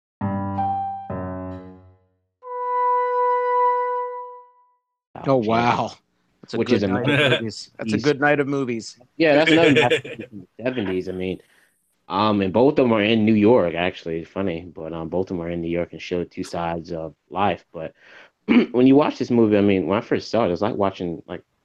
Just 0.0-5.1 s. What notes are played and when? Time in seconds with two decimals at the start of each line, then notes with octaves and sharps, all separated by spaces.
0.21 G2
0.58 G5
1.10 F#2
2.45 B4 B5